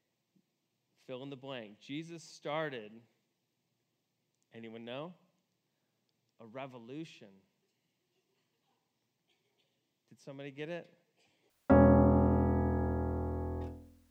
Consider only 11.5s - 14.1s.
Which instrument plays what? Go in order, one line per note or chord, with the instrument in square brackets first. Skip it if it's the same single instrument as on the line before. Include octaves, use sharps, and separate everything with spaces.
[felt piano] E1 C#4